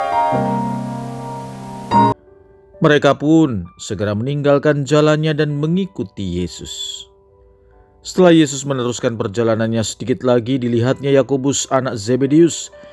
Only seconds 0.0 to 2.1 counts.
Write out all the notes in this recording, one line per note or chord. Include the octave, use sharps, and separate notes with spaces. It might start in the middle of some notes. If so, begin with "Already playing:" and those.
Already playing: C#5 D#5 F5 G5
A#5
C3 G3 A#3
A#2 G#3 C#4 A#5